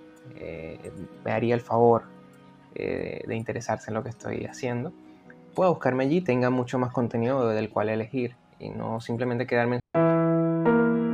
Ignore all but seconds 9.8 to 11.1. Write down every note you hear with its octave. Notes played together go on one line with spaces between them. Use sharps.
E3 E4
A#3 A#4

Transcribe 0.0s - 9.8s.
eh, me haría el favor eh, de interesarse en lo que estoy haciendo, pueda buscarme allí, tenga mucho más contenido del cual elegir y no simplemente quedarme en